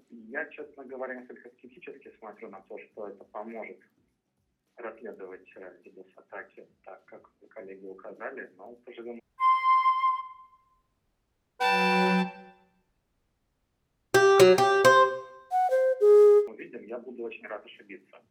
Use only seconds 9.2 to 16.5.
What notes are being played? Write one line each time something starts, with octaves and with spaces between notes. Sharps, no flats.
C6
F#3 B4 G5 A5
G4
F#3
G4
C5
F#5
C5
G#4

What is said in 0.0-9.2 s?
я, честно говоря, несколько скептически смотрю на то, что это поможет расследовать э, DDoS-атаки так, как вы, коллеги, указали, но поживем